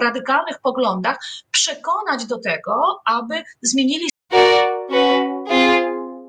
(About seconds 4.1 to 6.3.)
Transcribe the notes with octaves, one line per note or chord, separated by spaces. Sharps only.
F#4 A#4 D5
C#4 F#4 B4
C4 F4 G#4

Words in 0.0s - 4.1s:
radykalnych poglądach przekonać do tego, aby zmienili